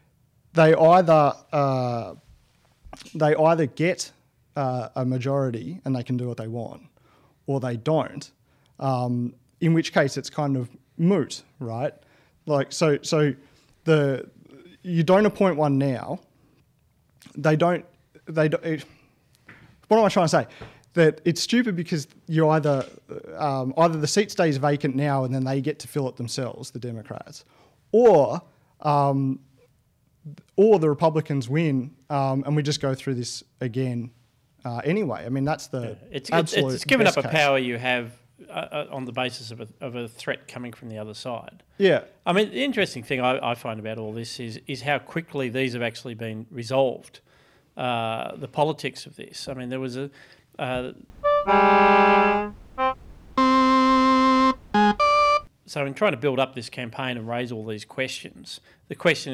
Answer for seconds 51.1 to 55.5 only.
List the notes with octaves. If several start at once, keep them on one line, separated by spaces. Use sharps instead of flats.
D5
G3 G#3
C4
C4
G#3
D5